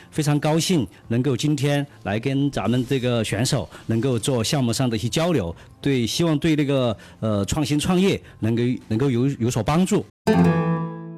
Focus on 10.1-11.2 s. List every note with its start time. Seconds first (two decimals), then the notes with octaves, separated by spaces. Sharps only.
10.27 A3
10.33 F2
10.39 F3
10.44 E3